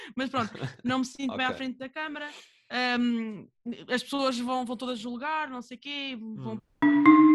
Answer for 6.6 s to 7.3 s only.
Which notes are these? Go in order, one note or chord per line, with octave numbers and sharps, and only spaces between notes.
D4
D#4